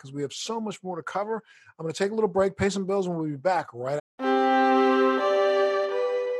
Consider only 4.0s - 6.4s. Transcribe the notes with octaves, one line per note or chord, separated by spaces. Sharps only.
C4 G4
G4 D5
B4